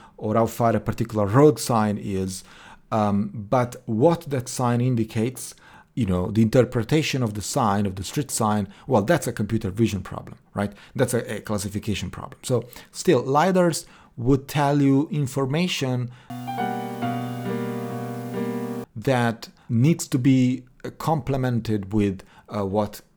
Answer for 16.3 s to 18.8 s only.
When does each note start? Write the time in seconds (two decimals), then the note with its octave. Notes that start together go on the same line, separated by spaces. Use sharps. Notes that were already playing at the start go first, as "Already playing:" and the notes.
Already playing: B2 F5
16.47 G5
16.58 G3 A#3 F#5
17.02 B2 F5
17.45 G3 A#3
17.90 B2
18.34 G3 A#3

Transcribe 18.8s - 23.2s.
that needs to be complemented with uh, what